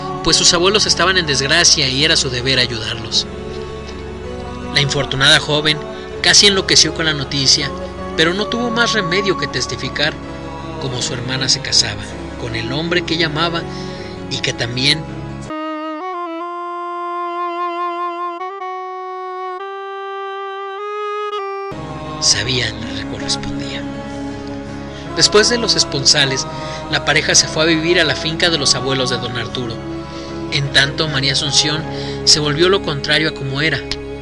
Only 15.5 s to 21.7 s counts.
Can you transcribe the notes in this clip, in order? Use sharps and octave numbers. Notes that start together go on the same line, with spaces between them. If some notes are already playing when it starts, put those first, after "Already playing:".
Already playing: D#4
F#4
F4
E4
F4
F#4
G4
F#4
G4
G#4
G#4
G4